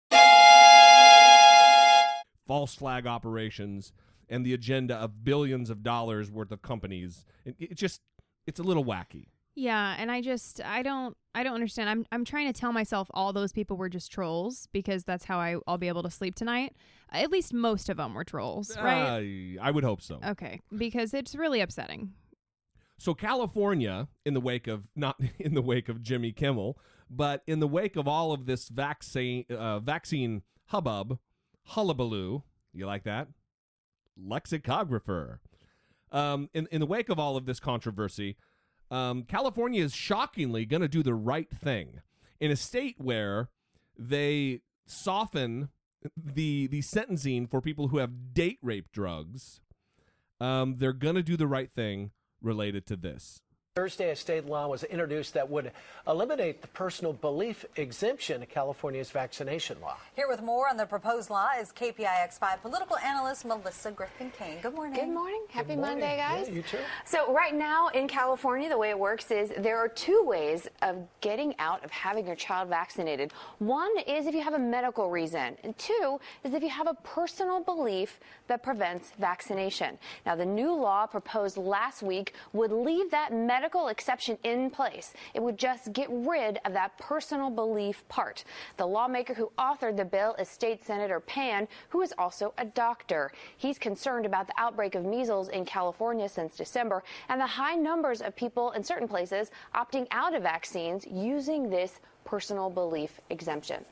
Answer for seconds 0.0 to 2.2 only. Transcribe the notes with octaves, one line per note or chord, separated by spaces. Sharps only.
F5 G#5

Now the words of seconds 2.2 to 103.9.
false flag operations and the agenda of billions of dollars worth of companies. It, it just, it's a little wacky. Yeah, and I just I don't I don't understand. I'm I'm trying to tell myself all those people were just trolls because that's how I I'll be able to sleep tonight. At least most of them were trolls, right? Uh, I would hope so. okay, because it's really upsetting. So California, in the wake of not in the wake of Jimmy Kimmel, but in the wake of all of this vaccine uh, vaccine hubbub, hullabaloo, you like that? Lexicographer. Um, in in the wake of all of this controversy, um, California is shockingly going to do the right thing in a state where they soften the the sentencing for people who have date rape drugs. Um, they're going to do the right thing related to this. Thursday, a state law was introduced that would eliminate the personal belief exemption in California's vaccination law. Here with more on the proposed law is KPIX5 political analyst Melissa Griffin Caen. Good morning. Good morning. Happy Good morning. Monday, guys. Yeah, you too. So, right now in California, the way it works is there are two ways of getting out of having your child vaccinated. One is if you have a medical reason, and two is if you have a personal belief that prevents vaccination. Now, the new law proposed last week would leave that medical exception in place. It would just get rid of that personal belief part. The lawmaker who authored the bill is State Senator Pan, who is also a doctor. He's concerned about the outbreak of measles in California since December and the high numbers of people in certain places opting out of vaccines using this personal belief exemption.